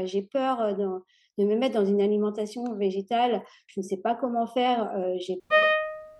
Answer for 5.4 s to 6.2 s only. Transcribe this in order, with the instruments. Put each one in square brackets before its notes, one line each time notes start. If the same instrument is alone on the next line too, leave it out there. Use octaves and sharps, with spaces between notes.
[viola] D#5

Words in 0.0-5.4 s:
j'ai peur de me mettre dans une alimentation végétale, je ne sais pas comment faire, j'ai